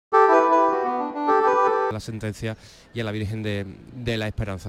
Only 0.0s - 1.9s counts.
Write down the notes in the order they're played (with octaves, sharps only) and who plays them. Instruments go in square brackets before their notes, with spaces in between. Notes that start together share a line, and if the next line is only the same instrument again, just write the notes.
[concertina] G4 A4
E4 B4
E4
B4
G4
F#4
B3
D4
D4
G4 A4
G4 B4
G4
A4
G4